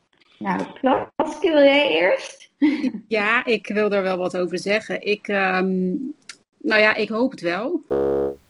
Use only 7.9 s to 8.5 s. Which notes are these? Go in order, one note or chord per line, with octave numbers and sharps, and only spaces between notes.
C#2